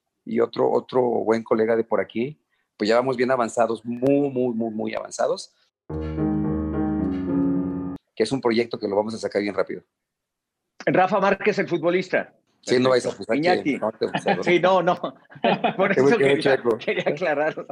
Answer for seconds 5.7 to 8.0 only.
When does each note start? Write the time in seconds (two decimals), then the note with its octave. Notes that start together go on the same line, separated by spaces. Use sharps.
5.90 D#2
6.17 D#3 G#3
6.44 D#2
6.73 D#3 G#3
6.99 F#2
7.27 C#3 F3
7.56 F#2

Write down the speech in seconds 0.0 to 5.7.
y otro, otro buen colega de por aquí, pues ya vamos bien avanzados, muy, muy, muy, muy avanzados,